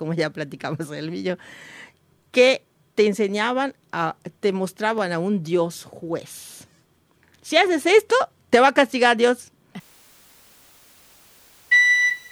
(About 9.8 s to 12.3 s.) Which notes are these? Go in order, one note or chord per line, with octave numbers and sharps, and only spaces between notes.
B6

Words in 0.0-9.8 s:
Como ya platicamos el vídeo, que te enseñaban, a, te mostraban a un Dios juez. Si haces esto, te va a castigar Dios.